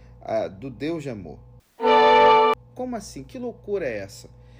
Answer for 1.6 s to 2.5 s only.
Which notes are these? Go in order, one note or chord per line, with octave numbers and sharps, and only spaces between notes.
B3 A4 D5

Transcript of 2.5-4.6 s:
Como assim? Que loucura é essa?